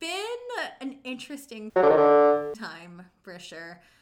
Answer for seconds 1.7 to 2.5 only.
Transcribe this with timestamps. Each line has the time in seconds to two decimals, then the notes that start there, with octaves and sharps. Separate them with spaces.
1.75 F#3
1.83 D3
1.90 D#3
1.97 D3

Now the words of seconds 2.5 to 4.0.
time for sure.